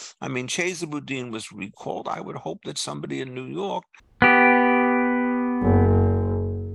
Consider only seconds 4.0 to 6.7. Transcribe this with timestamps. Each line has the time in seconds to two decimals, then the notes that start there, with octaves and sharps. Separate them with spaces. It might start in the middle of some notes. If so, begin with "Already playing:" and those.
4.22 B3 G4
5.62 F#1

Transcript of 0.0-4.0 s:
I mean, Chesa Boudin was recalled. I would hope that somebody in New York